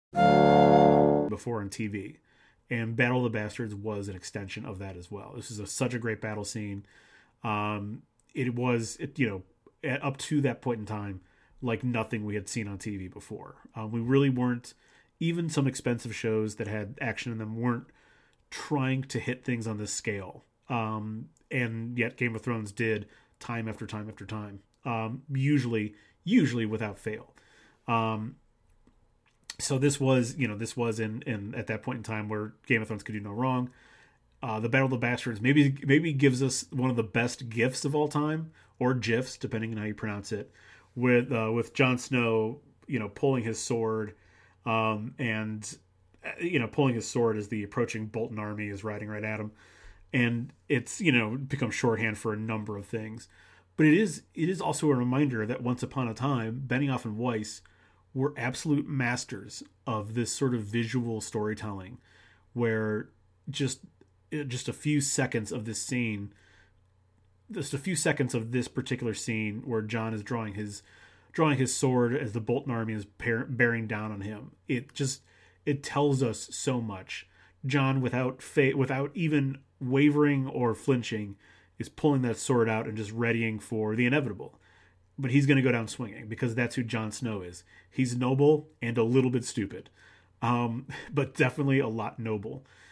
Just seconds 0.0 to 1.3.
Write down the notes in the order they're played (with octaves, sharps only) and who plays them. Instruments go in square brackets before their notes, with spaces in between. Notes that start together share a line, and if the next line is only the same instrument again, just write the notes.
[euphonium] D2 [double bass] F#3 [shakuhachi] F5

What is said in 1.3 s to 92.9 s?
before on TV. And Battle of the Bastards was an extension of that as well. This is a, such a great battle scene. Um, it was, it, you know, at, up to that point in time, like nothing we had seen on TV before. Um, we really weren't, even some expensive shows that had action in them weren't trying to hit things on this scale um, and yet Game of Thrones did time after time after time, um, usually usually without fail. Um, so this was you know this was in in at that point in time where Game of Thrones could do no wrong. Uh, the Battle of the Bastards maybe maybe gives us one of the best gifs of all time, or gifs depending on how you pronounce it, with uh, with Jon Snow you know pulling his sword, um, and uh, you know pulling his sword as the approaching Bolton army is riding right at him and it's you know become shorthand for a number of things. But it is it is also a reminder that once upon a time benioff and weiss were absolute masters of this sort of visual storytelling where just just a few seconds of this scene just a few seconds of this particular scene where Jon is drawing his drawing his sword as the bolton army is bearing down on him. It just it tells us so much jon without fa- without even wavering or flinching, is pulling that sword out and just readying for the inevitable. But he's going to go down swinging because that's who Jon Snow is. He's noble and a little bit stupid, um, but definitely a lot noble.